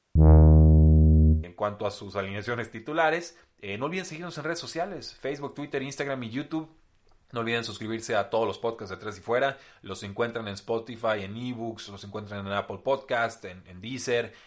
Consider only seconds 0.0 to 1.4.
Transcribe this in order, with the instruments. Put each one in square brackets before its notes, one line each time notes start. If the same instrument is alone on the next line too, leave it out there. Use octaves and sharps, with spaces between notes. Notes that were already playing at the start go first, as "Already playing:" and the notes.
[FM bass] D#2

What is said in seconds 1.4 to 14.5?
en cuanto a sus alineaciones titulares. Eh, no olviden seguirnos en redes sociales, Facebook, Twitter, Instagram y YouTube. No olviden suscribirse a todos los podcasts de Tres y Fuera. Los encuentran en Spotify, en eBooks, los encuentran en Apple Podcast, en, Deezer.